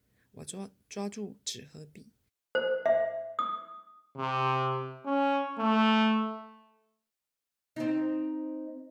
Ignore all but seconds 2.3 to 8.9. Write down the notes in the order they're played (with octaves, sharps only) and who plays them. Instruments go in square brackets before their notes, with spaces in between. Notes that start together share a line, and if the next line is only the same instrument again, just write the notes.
[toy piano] C5
E5
D#6
[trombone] C3
C#4
A3
[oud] C4 D#4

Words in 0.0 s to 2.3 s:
我抓抓住纸和笔，